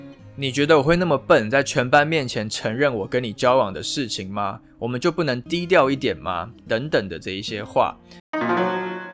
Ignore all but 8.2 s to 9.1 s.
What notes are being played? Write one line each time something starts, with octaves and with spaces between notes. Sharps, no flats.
D#4
A#2
F3
F#3